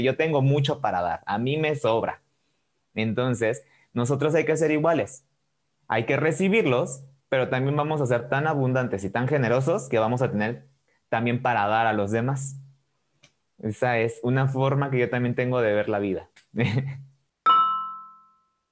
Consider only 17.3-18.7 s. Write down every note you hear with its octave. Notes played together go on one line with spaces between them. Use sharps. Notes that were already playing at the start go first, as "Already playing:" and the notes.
C6 E6